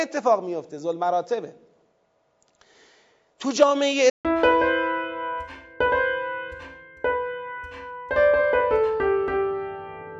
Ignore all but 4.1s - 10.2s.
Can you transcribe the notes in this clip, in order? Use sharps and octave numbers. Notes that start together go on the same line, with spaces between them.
E4
B4
C5
B4
C5
B4
C5
D5
C5
B4
A4
G4
G4